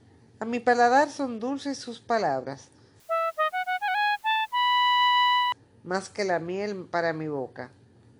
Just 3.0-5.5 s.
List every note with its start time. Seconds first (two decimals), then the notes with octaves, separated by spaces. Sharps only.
3.09 E5
3.37 D#5
3.53 F#5
3.66 F#5
3.81 G#5
3.88 F#5
3.95 G#5
4.24 A5
4.52 B5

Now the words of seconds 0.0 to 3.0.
A mi paladar son dulces sus palabras,